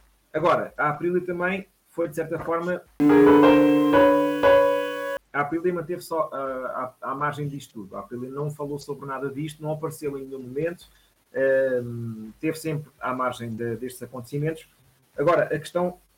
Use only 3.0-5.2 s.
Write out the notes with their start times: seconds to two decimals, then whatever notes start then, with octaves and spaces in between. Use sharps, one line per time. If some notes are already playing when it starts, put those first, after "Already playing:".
Already playing: D3
3.09 G#4 A#4
3.26 A4 B4
3.43 A#4 C5
3.93 B4 C#5
4.43 B4 C#5